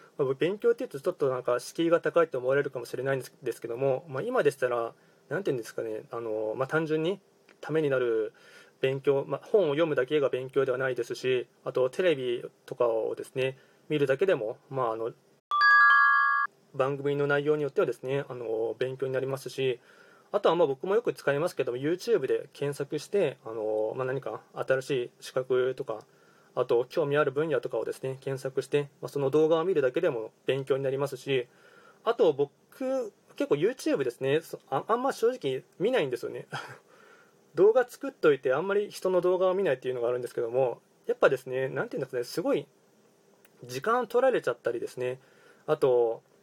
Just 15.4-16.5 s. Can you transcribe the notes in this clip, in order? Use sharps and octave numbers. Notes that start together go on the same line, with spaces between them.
D6
G#6
D6
F6
C#6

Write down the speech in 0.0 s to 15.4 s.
勉強って言うとちょっとなんか敷居が高いと思われるかもしれないんですけども、まあ、今でしたら、なんていうんですかね、あの、まあ、単純にためになる勉強、まあ、本を読むだけが勉強ではないですし、あとテレビとかをですね、見るだけでも、まあ、あの